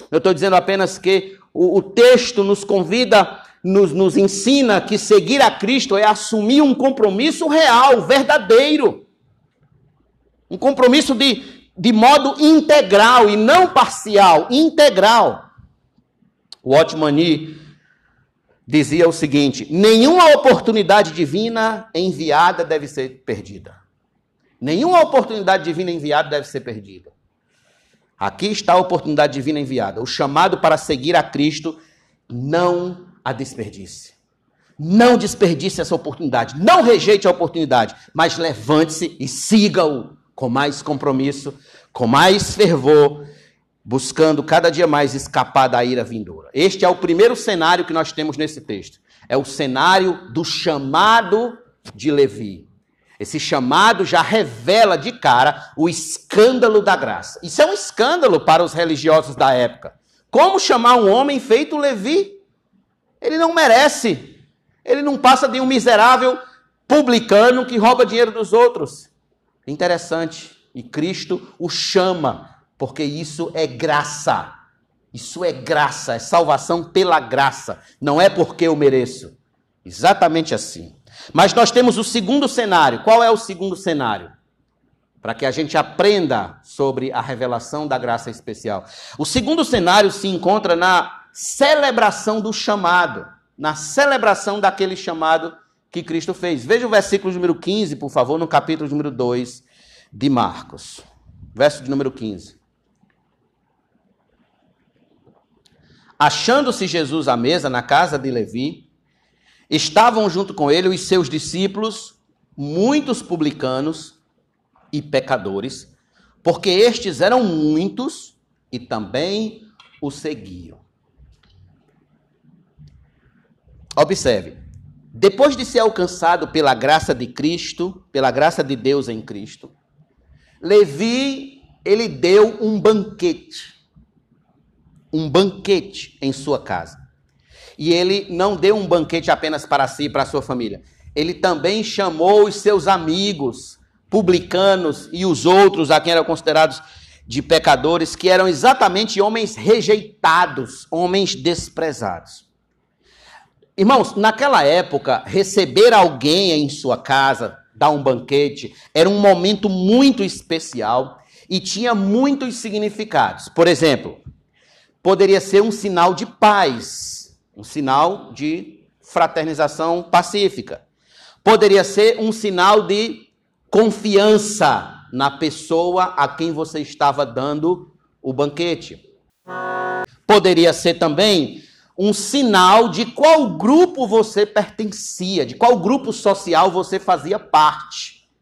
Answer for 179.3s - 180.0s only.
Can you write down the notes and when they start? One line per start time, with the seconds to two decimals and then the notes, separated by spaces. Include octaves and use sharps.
179.47 C#3 F#3 B3 F#4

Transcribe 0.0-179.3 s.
Eu estou dizendo apenas que o, o texto nos convida, nos, nos ensina que seguir a Cristo é assumir um compromisso real, verdadeiro. Um compromisso de, de modo integral e não parcial, integral. O Otmani dizia o seguinte: nenhuma oportunidade divina enviada deve ser perdida. Nenhuma oportunidade divina enviada deve ser perdida. Aqui está a oportunidade divina enviada. O chamado para seguir a Cristo, não a desperdice. Não desperdice essa oportunidade. Não rejeite a oportunidade, mas levante-se e siga-o com mais compromisso, com mais fervor buscando cada dia mais escapar da ira vindoura. Este é o primeiro cenário que nós temos nesse texto. É o cenário do chamado de Levi. Esse chamado já revela de cara o escândalo da graça. Isso é um escândalo para os religiosos da época. Como chamar um homem feito Levi? Ele não merece. Ele não passa de um miserável publicano que rouba dinheiro dos outros. Interessante. E Cristo o chama porque isso é graça. Isso é graça, é salvação pela graça, não é porque eu mereço. Exatamente assim. Mas nós temos o segundo cenário. Qual é o segundo cenário? Para que a gente aprenda sobre a revelação da graça especial. O segundo cenário se encontra na celebração do chamado, na celebração daquele chamado que Cristo fez. Veja o versículo número 15, por favor, no capítulo número 2 de Marcos. Verso de número 15. Achando-se Jesus à mesa na casa de Levi, estavam junto com ele os seus discípulos, muitos publicanos e pecadores, porque estes eram muitos e também o seguiam. Observe, depois de ser alcançado pela graça de Cristo, pela graça de Deus em Cristo, Levi, ele deu um banquete um banquete em sua casa. E ele não deu um banquete apenas para si e para a sua família. Ele também chamou os seus amigos, publicanos e os outros, a quem eram considerados de pecadores, que eram exatamente homens rejeitados, homens desprezados. Irmãos, naquela época, receber alguém em sua casa, dar um banquete, era um momento muito especial e tinha muitos significados. Por exemplo, poderia ser um sinal de paz, um sinal de fraternização pacífica. Poderia ser um sinal de confiança na pessoa a quem você estava dando o banquete.